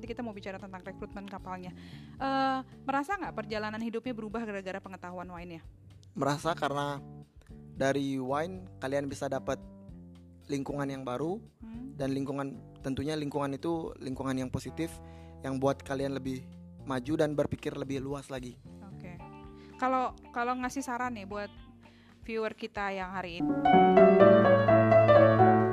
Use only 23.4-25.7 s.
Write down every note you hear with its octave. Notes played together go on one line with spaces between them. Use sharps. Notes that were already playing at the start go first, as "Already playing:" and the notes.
Already playing: D3
C#4
F#5
F#3
G3 E5
A2 D5
A2 C#5
A2 E5
A2 E5
D5
A2 C#5
A2 F#4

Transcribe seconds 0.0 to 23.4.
kita mau bicara tentang rekrutmen kapalnya. Uh, merasa nggak perjalanan hidupnya berubah gara-gara pengetahuan wine ya? Merasa karena dari wine kalian bisa dapat lingkungan yang baru hmm. dan lingkungan tentunya lingkungan itu lingkungan yang positif yang buat kalian lebih maju dan berpikir lebih luas lagi. Oke. Kalau kalau ngasih saran nih buat viewer kita yang hari